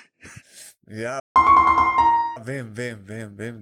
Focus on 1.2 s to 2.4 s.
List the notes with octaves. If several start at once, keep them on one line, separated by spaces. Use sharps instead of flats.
C6
C#6
C6
C6
C6
A#5